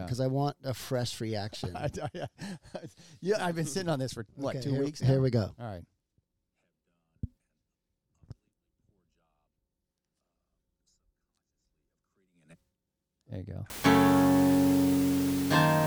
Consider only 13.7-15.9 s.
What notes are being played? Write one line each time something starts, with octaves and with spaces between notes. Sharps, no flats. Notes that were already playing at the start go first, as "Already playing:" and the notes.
F#2 C#3 A3 C#4 A4
D#3 A#3 C5 A5